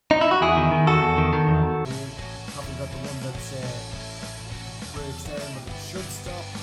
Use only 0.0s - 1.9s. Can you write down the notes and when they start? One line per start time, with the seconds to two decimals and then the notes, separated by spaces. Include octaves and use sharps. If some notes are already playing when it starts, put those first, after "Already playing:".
0.11 D#4
0.21 E4
0.31 F#4
0.41 E2 E4 G#4
0.57 D#3
0.71 D#3
0.87 E2 F#4 A4
1.02 E2
1.18 D#3
1.33 D#3
1.48 E2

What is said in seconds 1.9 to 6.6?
We haven't got the one that's uh, breaks down, but it should stop